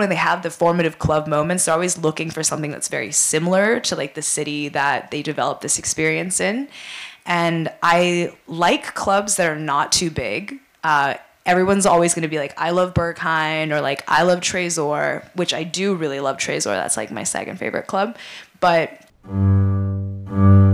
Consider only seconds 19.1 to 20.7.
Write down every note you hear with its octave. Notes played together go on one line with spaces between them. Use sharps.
G2
G2